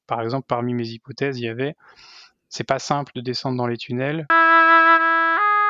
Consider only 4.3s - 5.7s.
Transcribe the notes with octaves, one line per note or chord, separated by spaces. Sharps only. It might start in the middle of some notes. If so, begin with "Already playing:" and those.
Already playing: E4
E4
G#4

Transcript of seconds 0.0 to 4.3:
Par exemple, parmi mes hypothèses, il y avait c'est pas simple de descendre dans les tunnels.